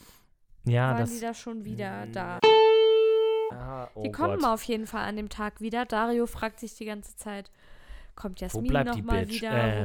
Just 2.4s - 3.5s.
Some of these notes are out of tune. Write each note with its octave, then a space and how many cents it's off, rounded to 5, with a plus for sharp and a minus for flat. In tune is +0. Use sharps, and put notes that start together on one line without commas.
A4 +10